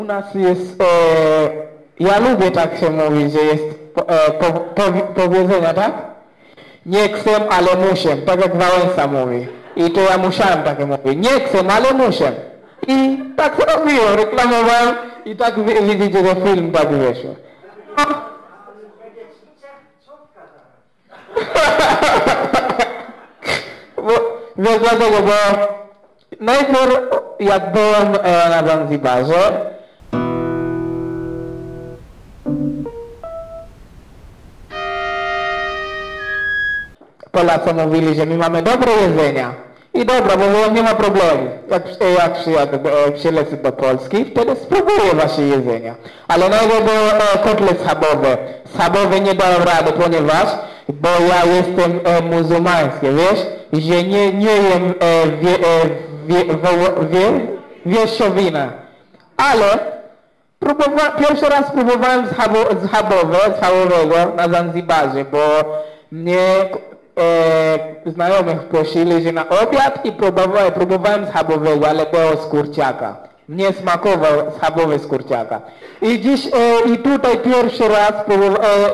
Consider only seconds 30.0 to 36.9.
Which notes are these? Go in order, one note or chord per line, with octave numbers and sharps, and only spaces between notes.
B2 E3
D3 B3 C4 D4
A#4
E5
G4 D#5 F5
G#6